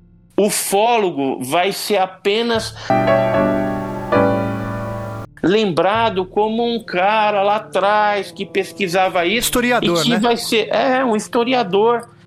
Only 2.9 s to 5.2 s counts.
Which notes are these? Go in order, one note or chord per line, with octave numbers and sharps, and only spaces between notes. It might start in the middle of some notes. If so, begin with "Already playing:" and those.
Already playing: B2 G3 D4 E5 G5
C#5 E5
B2 G3 D4 C#5 E5
A2 G3 C#4 B4 D5